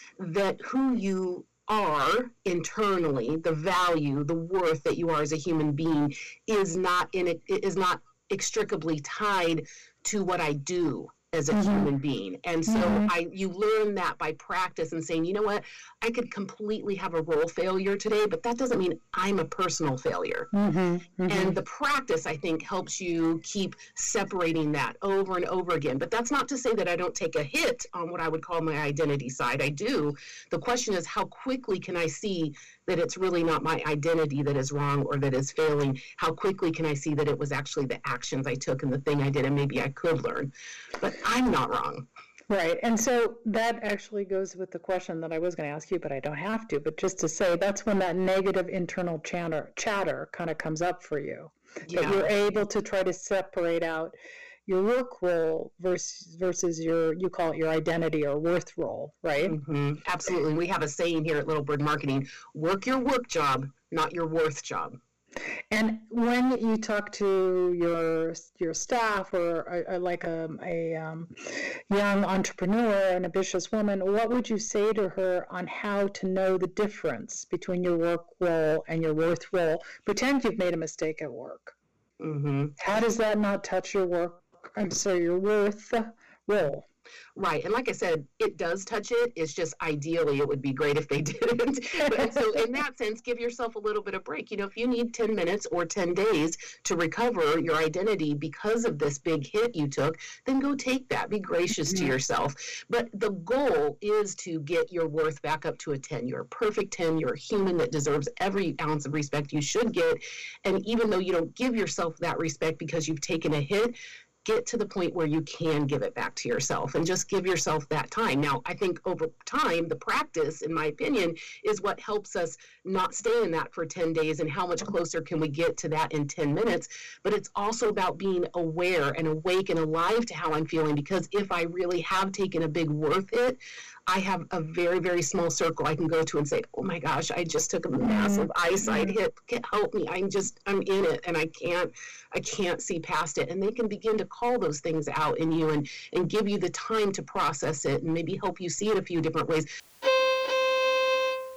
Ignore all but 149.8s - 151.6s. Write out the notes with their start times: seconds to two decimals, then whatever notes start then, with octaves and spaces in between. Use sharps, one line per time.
150.03 C5
150.47 C5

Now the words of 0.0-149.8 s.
that who you are internally, the value, the worth that you are as a human being is not in it is not extricably tied to what I do as a mm-hmm. human being. And so mm-hmm. I you learn that by practice and saying, you know what, I could completely have a role failure today, but that doesn't mean I'm a personal failure. Mm-hmm. mm-hmm. And the practice I think helps you keep separating that over and over again. But that's not to say that I don't take a hit on what I would call my identity side. I do. The question is how quickly can I see that it's really not my identity that is wrong or that is failing? How quickly can I see that it was actually the actions I took and the thing I did and maybe I could learn? But I'm not wrong. Right. And so that actually goes with the question that I was going to ask you, but I don't have to. But just to say, that's when that negative internal chatter, chatter kind of comes up for you. Yeah. That you're able to try to separate out your work role versus versus your you call it your identity or worth role, right? Mm-hmm. Absolutely. We have a saying here at Little Bird Marketing: work your work job, not your worth job. And when you talk to your your staff or, or, or like a, a um, young entrepreneur, an ambitious woman, what would you say to her on how to know the difference between your work role and your worth role? Pretend you've made a mistake at work. Mm-hmm. How does that not touch your work I'm sorry, your worth role. Right. And like I said, it does touch it. It's just ideally it would be great if they didn't. and so, in that sense, give yourself a little bit of break. You know, if you need 10 minutes or 10 days to recover your identity because of this big hit you took, then go take that. Be gracious mm-hmm. to yourself. But the goal is to get your worth back up to a 10. You're a perfect 10. You're a human that deserves every ounce of respect you should get. And even though you don't give yourself that respect because you've taken a hit, get to the point where you can give it back to yourself and just give yourself that time. Now, I think over time, the practice, in my opinion, is what helps us not stay in that for 10 days and how much closer can we get to that in 10 minutes. But it's also about being aware and awake and alive to how I'm feeling because if I really have taken a big worth hit, I have a very, very small circle I can go to and say, oh my gosh, I just took a massive mm-hmm. eyesight hit. Help me. I'm just, I'm in it and I can't, I can't see past it. And they can begin to call those things out in you and, and give you the time to process it and maybe help you see it a few different ways.